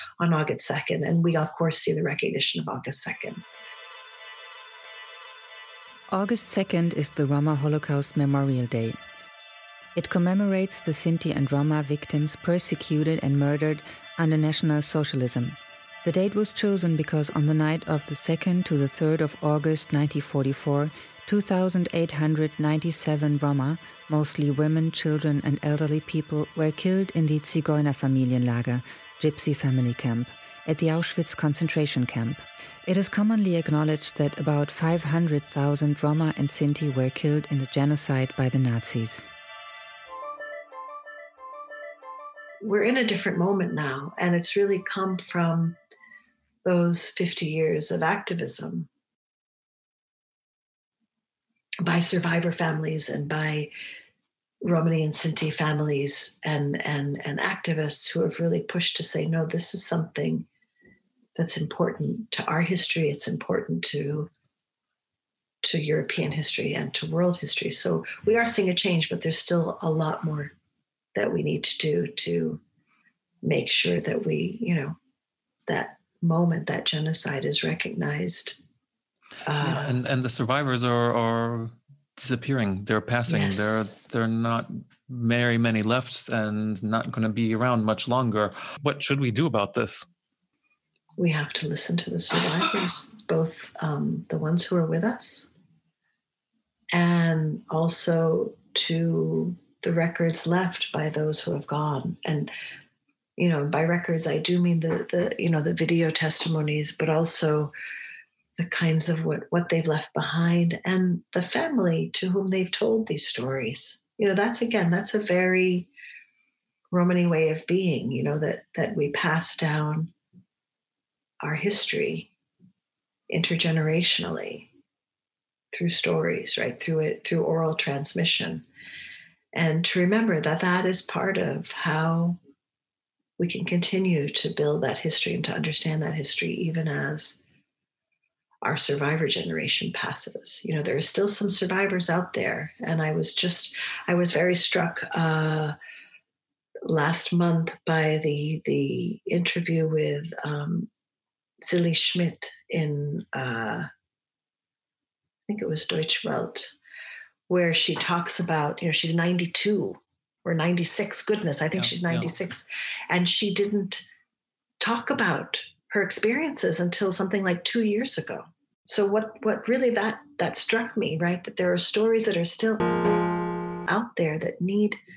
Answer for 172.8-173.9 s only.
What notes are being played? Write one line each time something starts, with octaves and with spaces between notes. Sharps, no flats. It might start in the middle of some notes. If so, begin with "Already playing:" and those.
Already playing: F3 G#3 A#3
F3 G#3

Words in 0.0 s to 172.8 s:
on August 2nd. And we, of course, see the recognition of August 2nd. August 2nd is the Roma Holocaust Memorial Day. It commemorates the Sinti and Roma victims persecuted and murdered under National Socialism. The date was chosen because on the night of the 2nd to the 3rd of August 1944, 2,897 Roma, mostly women, children, and elderly people, were killed in the Zigeunerfamilienlager, Gypsy family camp, at the Auschwitz concentration camp. It is commonly acknowledged that about 500,000 Roma and Sinti were killed in the genocide by the Nazis. We're in a different moment now, and it's really come from those 50 years of activism by survivor families and by Romani and Sinti families and, and, and activists who have really pushed to say, no, this is something that's important to our history. It's important to to European history and to world history. So we are seeing a change, but there's still a lot more that we need to do to make sure that we, you know, that moment, that genocide is recognized. Uh, yeah, and and the survivors are are disappearing. They're passing. Yes. They're they're not very many left, and not going to be around much longer. What should we do about this? we have to listen to the survivors, both um, the ones who are with us and also to the records left by those who have gone. And you know, by records, I do mean the the you know the video testimonies, but also the kinds of what what they've left behind and the family to whom they've told these stories. You know, that's again, that's a very Romani way of being. You know that that we pass down our history intergenerationally through stories, right? Through it, through oral transmission. And to remember that that is part of how we can continue to build that history and to understand that history, even as our survivor generation passes. You know, there are still some survivors out there. And I was just, I was very struck uh, last month by the the interview with um, Zilli Schmidt in, uh, I think it was Deutsche Welle, where she talks about, you know, she's 92 or 96. Goodness, I think yeah, she's 96. Yeah. And she didn't talk about her experiences until something like two years ago. So what what really that that struck me, right? That there are stories that are still